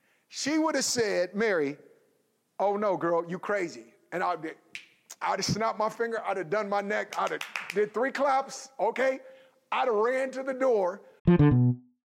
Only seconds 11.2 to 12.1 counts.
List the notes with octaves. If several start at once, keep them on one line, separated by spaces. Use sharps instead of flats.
F3
D3
B2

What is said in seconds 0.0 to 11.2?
She would have said, Mary, oh no, girl, you crazy. And I'd be, I'd have snapped my finger, I'd have done my neck, I'd have did three claps, okay? I'd have ran to the door,